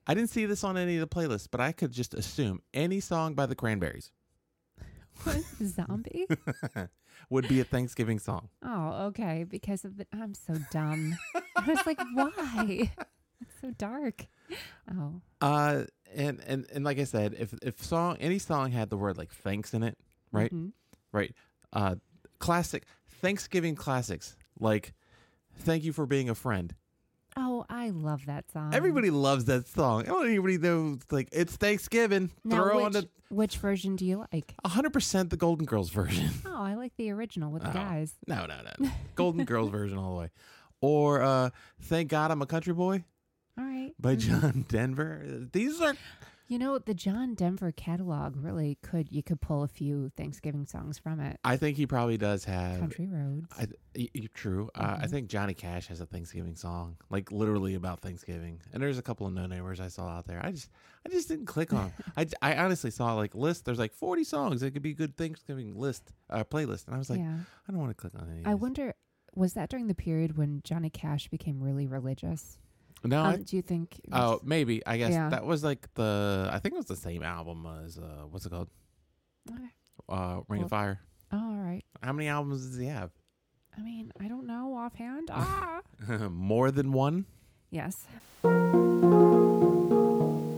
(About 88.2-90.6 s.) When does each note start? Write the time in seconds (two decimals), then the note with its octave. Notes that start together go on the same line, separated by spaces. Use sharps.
88.44 F3 A#4
88.73 A#3 F4
89.03 F3 F4
89.12 G#4
89.20 F4
89.32 A#3 G#4
89.62 D#3 F4
89.91 A#3 G#4
90.20 D#3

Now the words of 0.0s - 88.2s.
I didn't see this on any of the playlists, but I could just assume any song by the Cranberries zombie? would be a Thanksgiving song. Oh, okay. Because of the, I'm so dumb. I was like, why? It's so dark. Oh, Uh, and and and like I said, if if song any song had the word like thanks in it, right, Mhm. right, uh, classic Thanksgiving classics like "Thank You for Being a Friend." Oh, I love that song. Everybody loves that song. I don't know anybody know like it's Thanksgiving. Now, Throw which, on the which version do you like? hundred percent the Golden Girls version. Oh, I like the original with the Oh. guys. No, no, no. Golden Girls version all the way. Or uh, "Thank God I'm a Country Boy" All right. by Mhm. John Denver. These are You know, the John Denver catalog really could, you could pull a few Thanksgiving songs from it. I think he probably does have Country Roads. I, y- y- true. Uh, I Mhm. think Johnny Cash has a Thanksgiving song, like literally about Thanksgiving. And there's a couple of no namers I saw out there. I just, I just didn't click on. I, I honestly saw like list. There's like 40 songs. It could be a good Thanksgiving list, uh, playlist. And I was like, yeah. I don't want to click on any. I wonder, was that during the period when Johnny Cash became really religious? No, Um, I, do you think? oh, maybe. I guess Yeah. that was like the. I think it was the same album as uh, what's it called? Okay. Uh, Ring Well- of Fire. Oh, all right. How many albums does he have? I mean, I don't know offhand. Ah. More than one. yes.